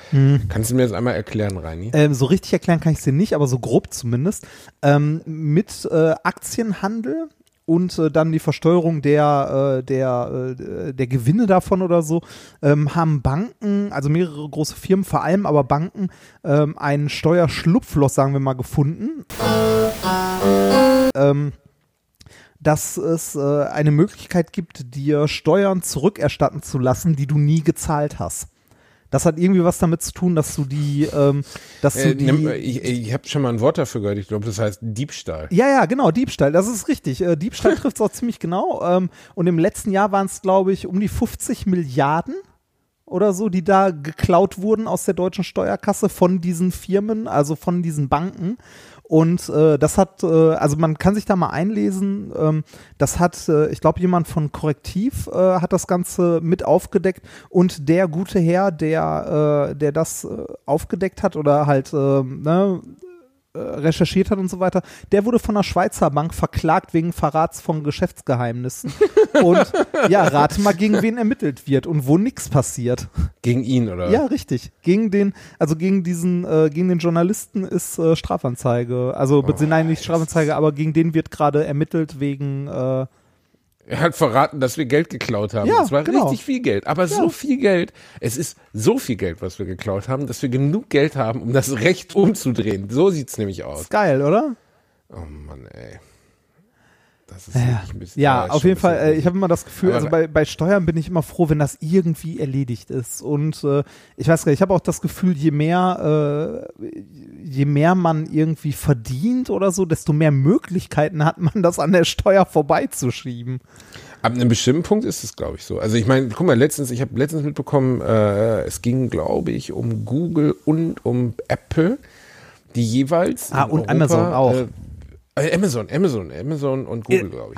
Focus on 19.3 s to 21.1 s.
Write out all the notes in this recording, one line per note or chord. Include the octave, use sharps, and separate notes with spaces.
A2 E3
F#3
G2
C4 C#4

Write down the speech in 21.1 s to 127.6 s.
Ähm, dass es äh, eine Möglichkeit gibt, dir Steuern zurückerstatten zu lassen, die du nie gezahlt hast. Das hat irgendwie was damit zu tun, dass du die, ähm, dass du Äh, die, nimm, ich ich habe schon mal ein Wort dafür gehört. Ich glaube, das heißt Diebstahl. ja, ja, genau, Diebstahl, das ist richtig. Äh, Diebstahl trifft es auch ziemlich genau. Ähm, und im letzten Jahr waren es, glaube ich, um die 50 Milliarden oder so, die da geklaut wurden aus der deutschen Steuerkasse von diesen Firmen, also von diesen Banken. Und äh, das hat, äh, also man kann sich da mal einlesen, ähm, das hat, äh, ich glaube, jemand von Korrektiv äh, hat das Ganze mit aufgedeckt. Und der gute Herr, der, äh, der das äh, aufgedeckt hat oder halt, äh, ne, recherchiert hat und so weiter, der wurde von einer Schweizer Bank verklagt wegen Verrats von Geschäftsgeheimnissen. und ja, rate mal, gegen wen ermittelt wird und wo nichts passiert. Gegen ihn, oder? Ja, richtig. Gegen den, also gegen diesen, äh, gegen den Journalisten ist äh, Strafanzeige. Also, oh, nein, nicht Strafanzeige, aber gegen den wird gerade ermittelt wegen, äh, Er hat verraten, dass wir Geld geklaut haben. Ja, es war genau. richtig viel Geld. Aber so viel Geld. Es ist so viel Geld, was wir geklaut haben, dass wir genug Geld haben, um das Recht umzudrehen. So sieht's nämlich aus. ist geil, oder? Oh Mann, ey. Das ist Ja, ein bisschen. ja auf jeden Fall. Äh, ich habe immer das Gefühl, also bei, bei Steuern bin ich immer froh, wenn das irgendwie erledigt ist. Und äh, ich weiß gar nicht, ich habe auch das Gefühl, je mehr, äh, je mehr man irgendwie verdient oder so, desto mehr Möglichkeiten hat man, das an der Steuer vorbeizuschieben. Ab einem bestimmten Punkt ist es, glaube ich, so. Also ich meine, guck mal, letztens, ich habe letztens mitbekommen, äh, es ging, glaube ich, um Google und um Apple, die jeweils. Ah, und Amazon auch. Äh, äh, Amazon, Amazon, Amazon und Google, glaube ich.